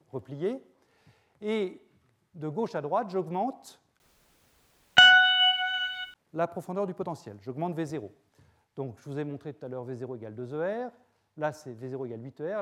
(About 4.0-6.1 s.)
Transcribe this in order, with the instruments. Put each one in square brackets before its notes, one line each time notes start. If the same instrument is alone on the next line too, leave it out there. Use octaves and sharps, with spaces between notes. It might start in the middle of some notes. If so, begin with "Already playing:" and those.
[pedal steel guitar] F#5